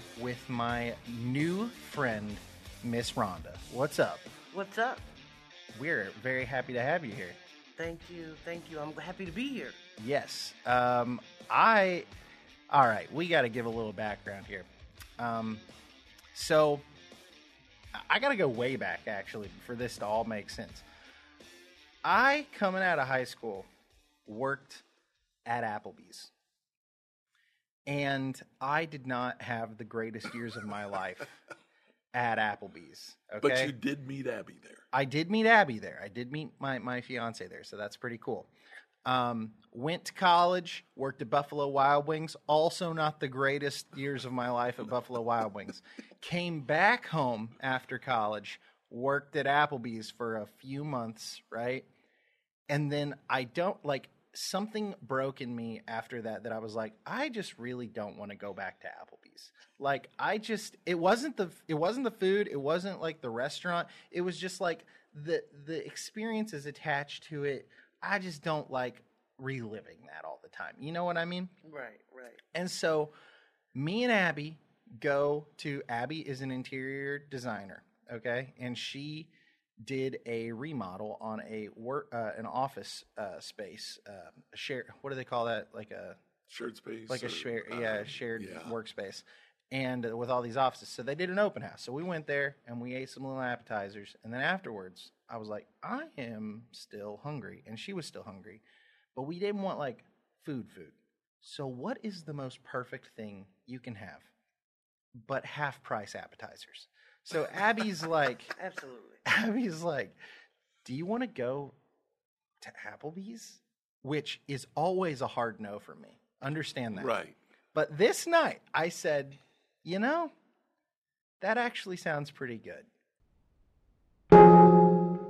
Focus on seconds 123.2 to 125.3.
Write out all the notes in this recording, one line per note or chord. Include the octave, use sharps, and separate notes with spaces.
F3 F#3 G#4